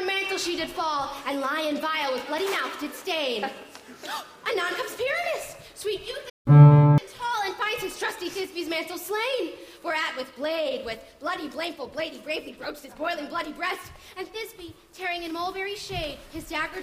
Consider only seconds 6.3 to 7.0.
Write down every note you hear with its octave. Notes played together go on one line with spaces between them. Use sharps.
D3